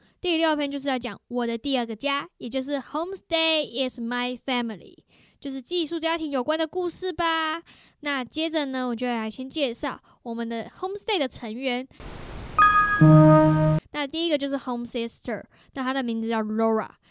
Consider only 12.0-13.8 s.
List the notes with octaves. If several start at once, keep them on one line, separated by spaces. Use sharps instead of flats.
D#6 G#6
D#3 D#4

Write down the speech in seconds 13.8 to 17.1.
那第一个就是 Home Sister，那她的名字叫 Laura。